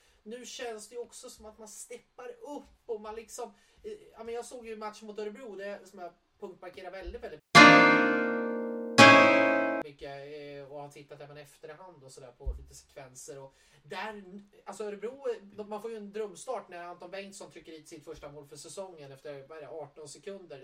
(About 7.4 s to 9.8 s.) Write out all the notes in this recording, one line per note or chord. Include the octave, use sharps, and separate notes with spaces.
A#3 C4 D4 D#4 F4
C#4 D#4 E4 C5